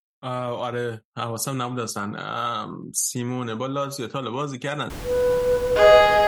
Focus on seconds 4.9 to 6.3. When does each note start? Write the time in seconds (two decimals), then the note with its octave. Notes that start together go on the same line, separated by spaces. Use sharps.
5.03 B4
5.76 G#4 D#5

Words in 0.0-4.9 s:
آره حواسم نبود اصلا. سیمونه با لاتزیو تا بازی کردن.